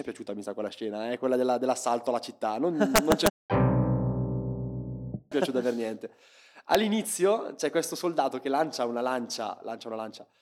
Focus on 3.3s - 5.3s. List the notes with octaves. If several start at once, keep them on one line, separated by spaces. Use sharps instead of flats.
B1 C3 D#3 G3 B4 G5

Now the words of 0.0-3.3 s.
piaciuta mi sa quella scena, eh, quella della- dell'assalto alla città, non, non ci è